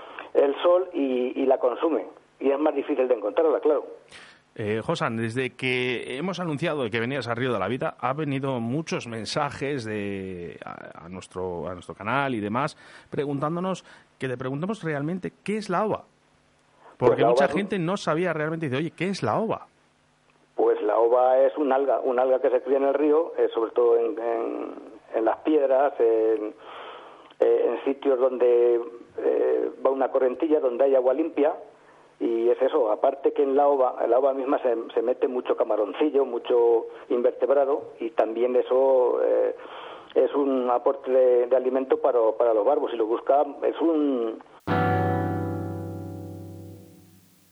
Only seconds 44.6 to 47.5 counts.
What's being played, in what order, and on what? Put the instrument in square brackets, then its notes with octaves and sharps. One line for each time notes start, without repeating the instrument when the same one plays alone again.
[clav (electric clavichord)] G2 E3 F#3 B3 C#4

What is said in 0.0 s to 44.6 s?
el sol y, la consume. Y es más difícil de encontrarla, claro. Eh, Josan, desde que hemos anunciado que venías a Río de la Vida, ha venido muchos mensajes de, a, nuestro, a nuestro canal y demás, preguntándonos, que le preguntemos realmente qué es la ova. Porque pues mucha gente no sabía realmente, dice, oye, ¿qué es la ova? Pues la ova es un alga, un alga que se cría en el río, eh, sobre todo en, en, las piedras, en, eh, en sitios donde eh, va una correntilla, donde hay agua limpia, y es eso, aparte que en la ova, en la ova misma se, se mete mucho camaroncillo, mucho invertebrado, y también eso es un aporte de, alimento para, para los barbos, y lo busca, es un,